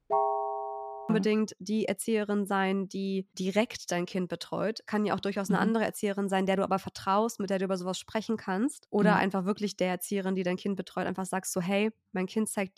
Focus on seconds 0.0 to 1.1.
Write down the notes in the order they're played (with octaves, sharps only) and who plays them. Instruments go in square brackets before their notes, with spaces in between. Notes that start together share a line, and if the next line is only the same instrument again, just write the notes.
[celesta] G#4 E5 G5 A#5 C#6